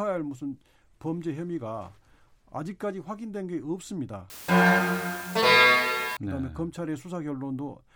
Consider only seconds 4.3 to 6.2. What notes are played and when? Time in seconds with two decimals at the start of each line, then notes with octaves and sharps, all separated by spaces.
4.48 F2 F3
5.35 A3
5.43 B2 B3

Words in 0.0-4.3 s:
할 무슨 범죄 혐의가 아직까지 확인된 게 없습니다.